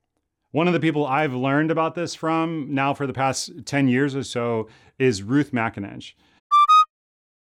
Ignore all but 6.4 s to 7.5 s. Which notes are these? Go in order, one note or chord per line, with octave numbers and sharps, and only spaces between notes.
D6
D#6